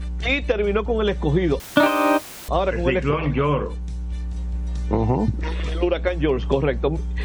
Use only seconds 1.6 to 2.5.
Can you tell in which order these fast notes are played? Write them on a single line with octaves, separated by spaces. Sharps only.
D4 D#4 G4 C5 D#5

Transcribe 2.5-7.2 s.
Ahora con el Ciclón escogido. Lloro. El huracán George, correcto.